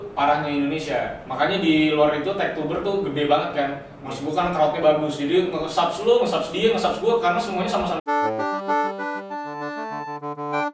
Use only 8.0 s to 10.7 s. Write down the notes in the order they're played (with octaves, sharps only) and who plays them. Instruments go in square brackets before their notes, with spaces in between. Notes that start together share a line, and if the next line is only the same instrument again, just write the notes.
[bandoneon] D4 A4
A2
D4 G4
G3
D4 A4
G3
D4 B4
G3
D4 A5
D3
D4
A3
D3
D3
D3
D3
D4 G5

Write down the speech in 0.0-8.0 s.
parahnya Indonesia. Makanya di luar itu Techtuber tuh gede banget kan. Maksud gua kan crowdnya bagus, jadi nge-subs lu, nge-subs dia, nge-subs gua karena semuanya sama-sama